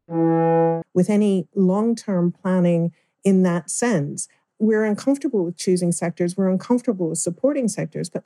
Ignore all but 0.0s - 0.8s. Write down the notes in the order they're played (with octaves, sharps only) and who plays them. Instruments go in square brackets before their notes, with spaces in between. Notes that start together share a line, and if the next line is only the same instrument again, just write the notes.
[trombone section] E3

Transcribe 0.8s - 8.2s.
with any long term planning in that sense. We're uncomfortable with choosing sectors, we're uncomfortable with supporting sectors, but